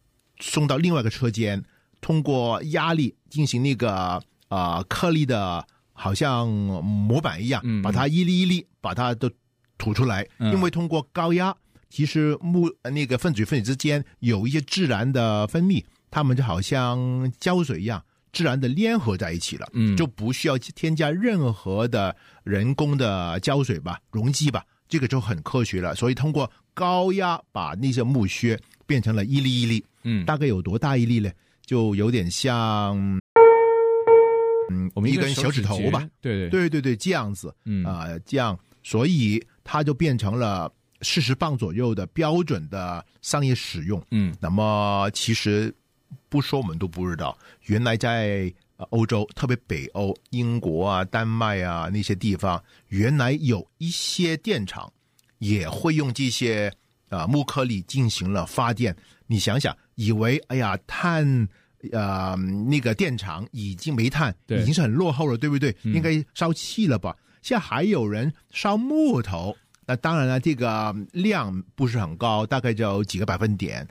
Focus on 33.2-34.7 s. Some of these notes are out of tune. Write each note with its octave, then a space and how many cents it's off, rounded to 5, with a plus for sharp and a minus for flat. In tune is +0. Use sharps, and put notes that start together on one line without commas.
A#4 -35
A#4 -35